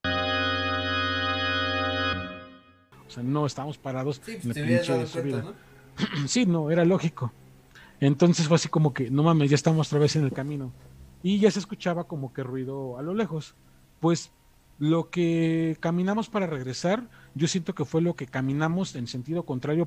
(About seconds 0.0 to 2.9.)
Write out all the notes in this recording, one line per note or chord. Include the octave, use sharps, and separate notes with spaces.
F#2 C4 D#5 D#6 F#6 G#6